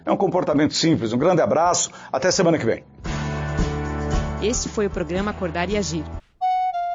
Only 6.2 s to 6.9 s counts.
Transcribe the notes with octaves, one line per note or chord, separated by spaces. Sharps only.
F#5
F5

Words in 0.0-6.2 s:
É um comportamento simples. Um grande abraço. Até semana que vem. Este foi o programa Acordar e Agir.